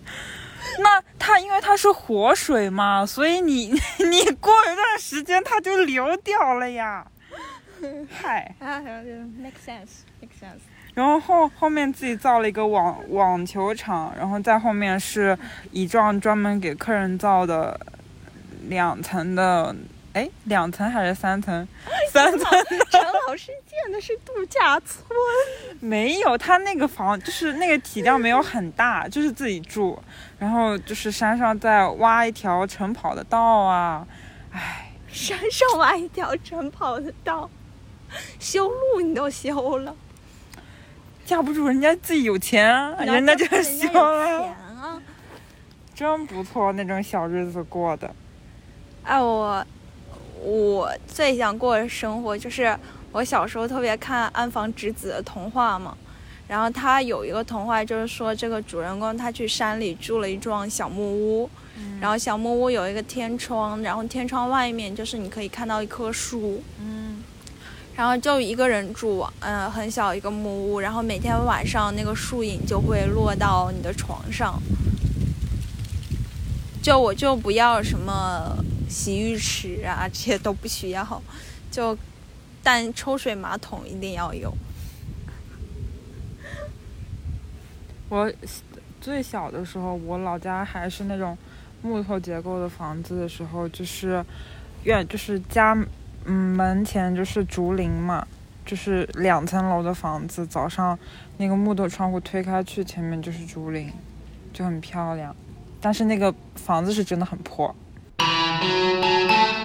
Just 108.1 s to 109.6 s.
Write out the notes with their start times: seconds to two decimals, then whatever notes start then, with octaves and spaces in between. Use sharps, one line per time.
108.20 E3 B5
108.61 F#3
109.02 F#3 A5
109.29 A3 A5